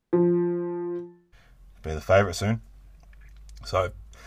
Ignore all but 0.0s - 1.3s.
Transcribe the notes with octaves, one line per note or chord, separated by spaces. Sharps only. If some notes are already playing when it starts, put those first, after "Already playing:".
F3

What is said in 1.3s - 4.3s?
Be the favourite soon. So,